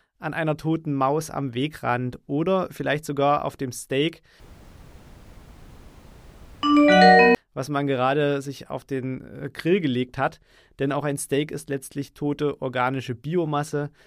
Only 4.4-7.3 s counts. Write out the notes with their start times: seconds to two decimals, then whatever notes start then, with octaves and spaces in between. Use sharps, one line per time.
6.63 D4
6.77 D5
6.88 F#3 F#4 D#5 F#5
7.02 A#4
7.19 B3